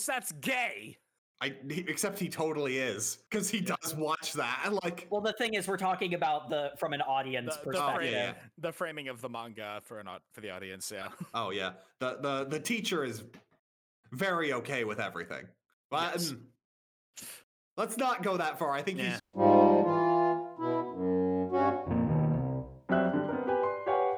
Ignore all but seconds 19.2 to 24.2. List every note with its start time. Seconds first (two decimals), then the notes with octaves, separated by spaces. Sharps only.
19.36 G#2 F3 G3
19.84 E3 F4
20.59 B2 E4
20.91 F#2
21.52 G2 C#4 F#4
21.86 F1 F2 A#2
22.07 D#2 B2
22.33 C2
22.89 F2 F#3 G3 C4 E5 F#6
23.13 D3 G3
23.29 B3 C4 A#4
23.47 G4 B4 G#5
23.61 D5 C6
23.86 G4 B4 C#5 F5 F#5 G#5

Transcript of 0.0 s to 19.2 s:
That's gay. I except he totally is because he does watch that. And like, well, the thing is, we're talking about the from an audience the, perspective. The, yeah, the framing of the manga for an for the audience. Yeah. Oh yeah. The the the teacher is very okay with everything. But yes. Um, let's not go that far. I think yeah.